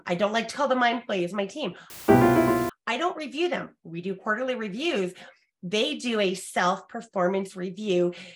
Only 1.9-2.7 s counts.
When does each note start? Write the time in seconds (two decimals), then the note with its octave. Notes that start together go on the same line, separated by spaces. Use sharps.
2.08 C2 B2 B3 E4 G4
2.21 F4
2.36 E4
2.48 F4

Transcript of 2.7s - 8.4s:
I don't review them. We do quarterly reviews. They do a self performance review